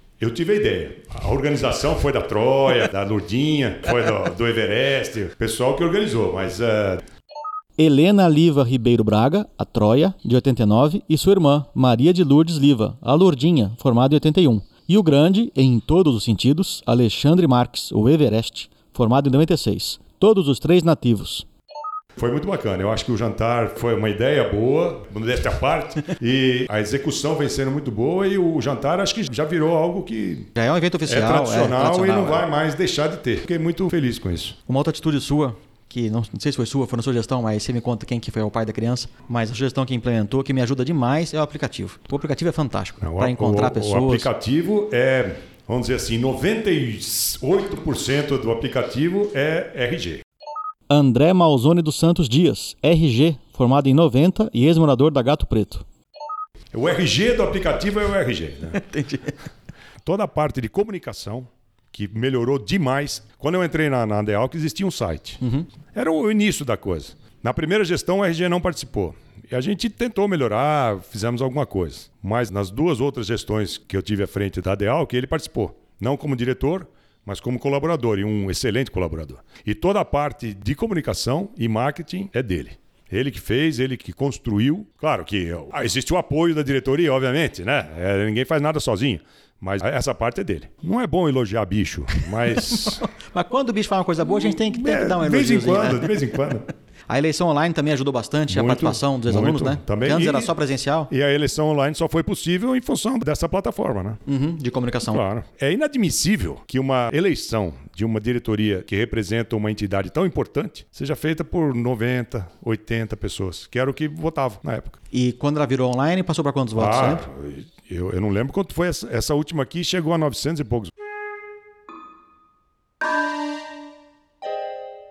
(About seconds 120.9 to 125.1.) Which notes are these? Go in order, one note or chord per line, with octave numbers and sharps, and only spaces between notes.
G#4
D#6
D4 D#5 A#5 B5 D6 G6
G#4 C5 D5 D#5 G5